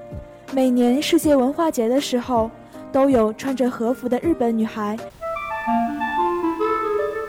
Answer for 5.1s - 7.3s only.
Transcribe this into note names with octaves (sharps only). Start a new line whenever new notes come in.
E5
D6
A5
A#3
D4
A5
F4
E4
A4
G#4
D5
A4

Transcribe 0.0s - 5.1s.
每年世界文化节的时候，都有穿着和服的日本女孩